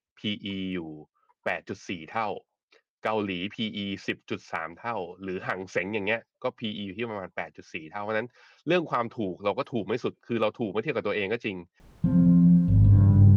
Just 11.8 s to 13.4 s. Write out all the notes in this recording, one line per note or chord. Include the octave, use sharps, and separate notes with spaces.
F3 C4
G#1
G2 C#3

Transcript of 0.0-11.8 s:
PE อยู่ 8.4 เท่า เกาหลี PE 10.3 เท่า หรือห่างเสงอย่างเงี้ยก็ PE อยู่ที่ประมาณ 8.4 เท่าเพราะนั้น เรื่องความถูกเราก็ถูกไม่สุดคือเราถูกไม่เทียบกับตัวเองก็จริง